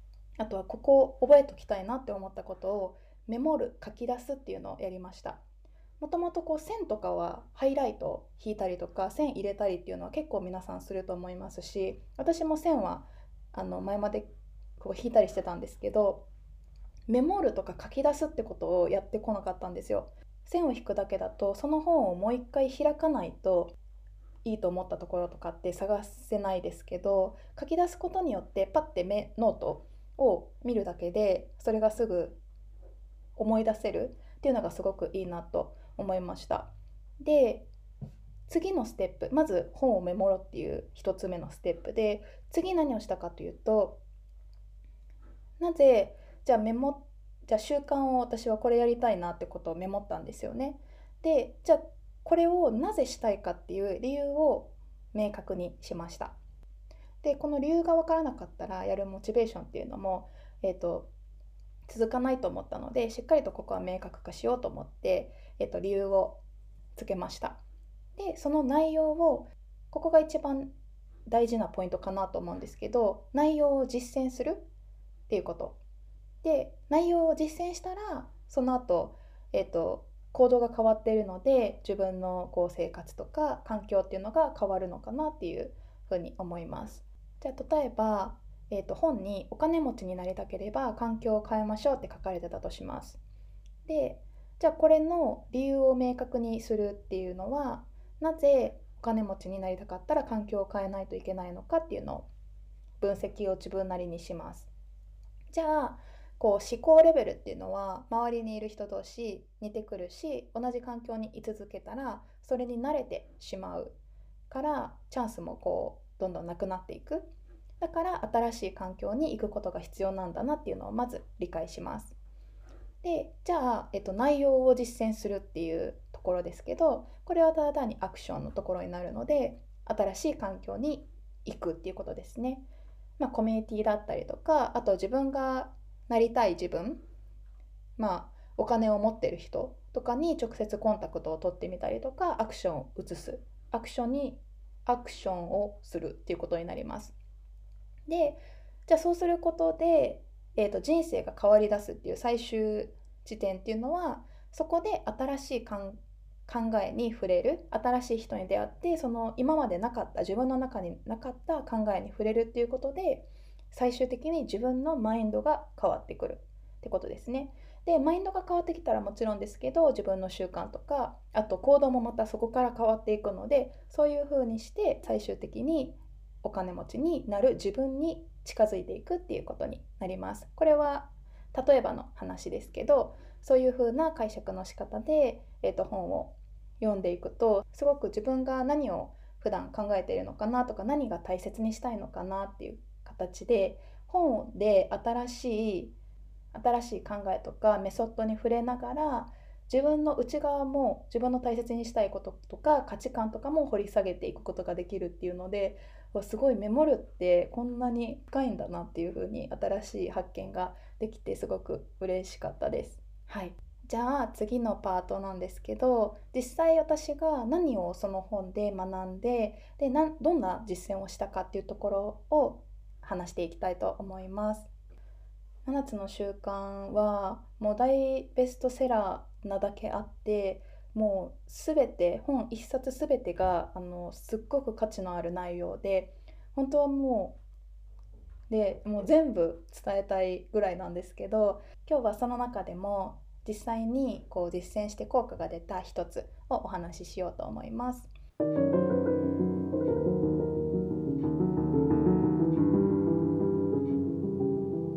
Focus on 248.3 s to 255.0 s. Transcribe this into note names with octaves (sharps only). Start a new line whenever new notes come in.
D#3 D5
F#2 C#5
F#3 C5
F#2 B4
D#3 B4
F#2
F#3
F#2
D#3 C5
B4
D#2 A#4
B4
F#3 C5
D#2
D#3 A#4
D#2
F#3
D#2
C#3
D#2
F#3
D#2
C#3 A4
D#2
F#3
D#2
E3
G2
G3
G2
E3
G2
G3
G2
C#3 G#4
F#2
E3
G3
C#3 G4
F#2
E3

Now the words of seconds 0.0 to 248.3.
あとはここを覚えときたいなって思ったことをメモる書き出すっていうのをやりました。もともとこう線とかはハイライト引いたりとか線入れたりっていうのは結構皆さんすると思いますし私も線はあの前までこう引いたりしてたんですけどメモるとか書き出すってことをやってこなかったんですよ。線を引くだけだとその本をもう一回開かないといいと思ったところとかって探せないですけど書き出すことによってパッてメモノートを見るだけでそれがすぐ思い出せるっていうのがすごくいいなと思いました。で 次のステップまず本をメモろっていう1つ目のステップで次何をしたかというと なぜじゃあメモじゃあ習慣を私はこれやりたいなってことをメモったんですよね。でじゃあこれをなぜしたいかっていう理由を明確にしましたでこの理由が分からなかったらやるモチベーションっていうのも、えーと、続かないと思ったのでしっかりとここは明確化しようと思って、えーと理由をつけましたでその内容をここが一番大事なポイントかなと思うんですけど内容を実践するっていうことで内容を実践したらその後、えっ、と行動が変わっているので自分のこう生活とか環境っていうのが変わるのかなっていうふうに思います。じゃあ例えば、えー、と本にお金持ちになりたければ環境を変えましょうって書かれてたとします。でじゃあこれの理由を明確にするっていうのはなぜお金持ちになりたかったら環境を変えないといけないのかっていうのを分析を自分なりにします。じゃあこう思考レベルっていうのは周りにいる人同士似てくるし同じ環境に居続けたらそれに慣れてしまうからチャンスもこうどんどんなくなっていくだから新しい環境に行くことが必要なんだなっていうのをまず理解します。でじゃあ、えっと、内容を実践するっていうところですけどこれはただ単にアクションのところになるので新しい環境に行くっていうことですね。まあ、コミュニティだったりとかあと自分がなりたい自分まあお金を持ってる人とかに直接コンタクトを取ってみたりとかアクションを移す。アクションにアクションをするっていうことになります。でじゃあそうすることで、えーと、人生が変わりだすっていう最終地点っていうのはそこで新しい考えに触れる新しい人に出会ってその今までなかった自分の中になかった考えに触れるっていうことで最終的に自分のマインドが変わってくるってことですね。で、マインドが変わってきたらもちろんですけど、自分の習慣とか、あと行動もまたそこから変わっていくので、そういう風にして最終的にお金持ちになる自分に近づいていくっていうことになります。これは例えばの話ですけど、そういう風な解釈の仕方で、えー、と本を読んでいくと、すごく自分が何を普段考えているのかなとか何が大切にしたいのかなっていう形で本で新しい新しい考えとかメソッドに触れながら自分の内側も自分の大切にしたいこととか価値観とかも掘り下げていくことができるっていうのですごいメモるってこんなに深いんだなっていう風に新しい発見ができてすごく嬉しかったです。はい、じゃあ次のパートなんですけど実際私が何をその本で学んででどんな実践をしたかっていうところを話していきたいと思います。7つの習慣はもう大ベストセラーなだけあって もう全て本一冊全てがあのすっごく価値のある内容で本当はもうでもう全部伝えたいぐらいなんですけど今日はその中でも実際にこう実践して効果が出た一つをお話ししようと思います。